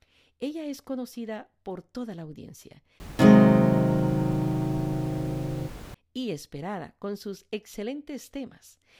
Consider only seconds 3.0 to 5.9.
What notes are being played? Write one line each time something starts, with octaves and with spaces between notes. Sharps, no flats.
C3 D#3 F#3 G#3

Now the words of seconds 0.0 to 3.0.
Ella es conocida por toda la audiencia